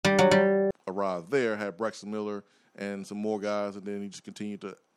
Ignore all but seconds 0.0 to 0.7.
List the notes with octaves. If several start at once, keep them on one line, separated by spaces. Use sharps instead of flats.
G3
F#3
G3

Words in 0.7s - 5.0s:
arrived there. Had Braxton Miller and some more guys, and then he just continued to